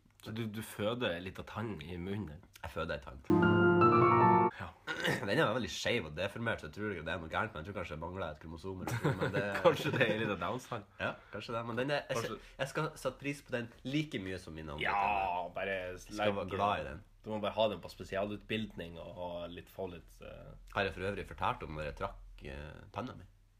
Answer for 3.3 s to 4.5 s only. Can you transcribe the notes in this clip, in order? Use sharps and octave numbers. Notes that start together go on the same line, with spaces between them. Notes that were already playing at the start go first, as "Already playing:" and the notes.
Already playing: G#2 F3
G#2 F6
F3
A#2 E6
D6
A#2 C#6
A#5
F#3 A5